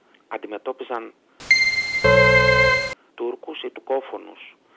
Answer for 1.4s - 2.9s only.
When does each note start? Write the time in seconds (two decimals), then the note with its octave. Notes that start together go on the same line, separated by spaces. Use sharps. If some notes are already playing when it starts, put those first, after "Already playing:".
1.51 C7
2.04 B1 A4 C5 C#5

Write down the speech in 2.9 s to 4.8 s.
Τούρκους ή τουκόφωνους